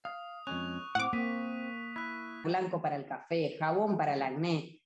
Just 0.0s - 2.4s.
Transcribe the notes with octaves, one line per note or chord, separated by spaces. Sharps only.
F5 D#6
F2 G#3 C#4 C#6 F#6 F7
A2 C4 F#5 D6
A#3 C4 D#6 B6 D#7
E4 F#6 B6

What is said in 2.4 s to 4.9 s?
blanco para el café, jabón para el acné,